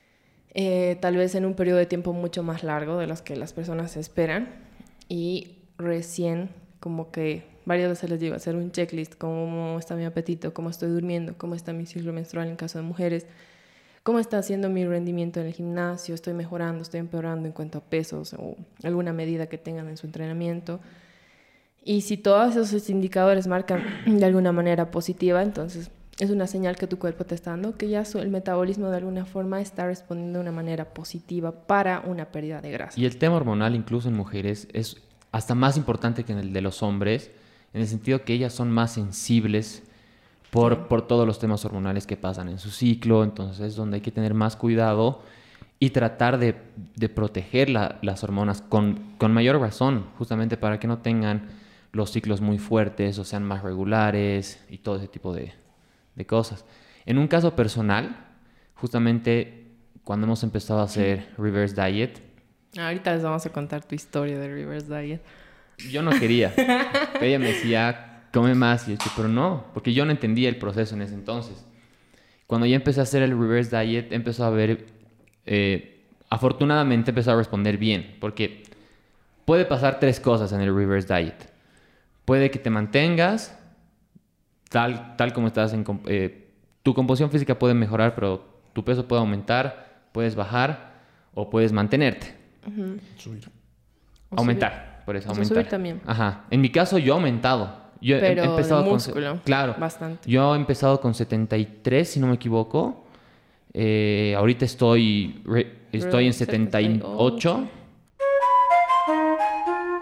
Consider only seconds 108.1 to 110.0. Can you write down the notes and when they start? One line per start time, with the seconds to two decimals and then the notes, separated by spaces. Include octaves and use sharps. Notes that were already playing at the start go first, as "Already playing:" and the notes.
108.20 C#5
108.41 B5
108.70 F5
108.88 C6
109.07 D#4
109.39 G#5
109.66 F4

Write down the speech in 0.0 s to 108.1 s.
eh, tal vez en un periodo de tiempo mucho más largo de los que las personas esperan. Y recién como que varias veces les digo, hacer un checklist, cómo está mi apetito, cómo estoy durmiendo, cómo está mi ciclo menstrual en caso de mujeres, cómo está haciendo mi rendimiento en el gimnasio, estoy mejorando, estoy empeorando en cuanto a pesos o alguna medida que tengan en su entrenamiento. Y si todos esos indicadores marcan de alguna manera positiva, entonces es una señal que tu cuerpo te está dando que ya el metabolismo de alguna forma está respondiendo de una manera positiva para una pérdida de grasa. Y el tema hormonal incluso en mujeres es hasta más importante que en el de los hombres, en el sentido que ellas son más sensibles por, por todos los temas hormonales que pasan en su ciclo, entonces es donde hay que tener más cuidado y tratar de, de proteger las hormonas con, con, mayor razón, justamente para que no tengan los ciclos muy fuertes o sean más regulares y todo ese tipo de, de cosas. En un caso personal, justamente cuando hemos empezado a hacer reverse diet, Ahorita les vamos a contar tu historia de reverse diet. Yo no quería. ella me decía, come más. Y yo, pero no, porque yo no entendía el proceso en ese entonces. Cuando ya empecé a hacer el reverse diet, empezó a ver, eh, afortunadamente empezó a responder bien, porque puede pasar tres cosas en el reverse diet. Puede que te mantengas tal, tal como estás en... Eh, tu composición física puede mejorar, pero tu peso puede aumentar, puedes bajar o puedes mantenerte. Subir. Aumentar por eso aumentar. subir también. Ajá. En mi caso yo he aumentado. Yo he empezado con claro. Bastante. Yo he empezado con 73, si no me equivoco. Eh, ahorita estoy estoy en 78,